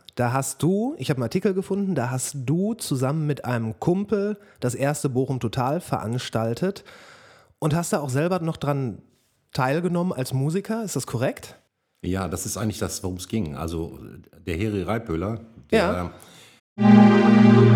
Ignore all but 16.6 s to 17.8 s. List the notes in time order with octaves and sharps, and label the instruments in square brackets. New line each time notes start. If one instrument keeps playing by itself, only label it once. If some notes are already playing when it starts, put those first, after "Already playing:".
[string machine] A#2 G#3 G4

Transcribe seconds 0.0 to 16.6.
Da hast du, ich habe einen Artikel gefunden, da hast du zusammen mit einem Kumpel das erste Bochum Total veranstaltet und hast da auch selber noch dran teilgenommen als Musiker, ist das korrekt? Ja, das ist eigentlich das, worum es ging. Also der Heri Reipöhler, der,